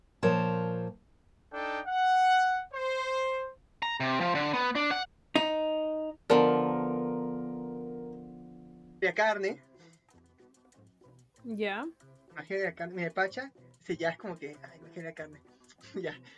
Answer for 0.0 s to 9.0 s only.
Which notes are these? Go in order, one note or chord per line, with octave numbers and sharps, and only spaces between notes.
A#2 F3 A#4 C5 C#5 A5
D4 D#4 A4 G5
F#5
C5
A#5
C3
F3
D3
B3
D4
F#5
D#4
D3 F3 B3 D4 A#4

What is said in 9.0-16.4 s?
la Carne. Ya. Majero de la Carne, Winnie Pacha, sí, ya es como que, ay, Majero de la Carne. ya,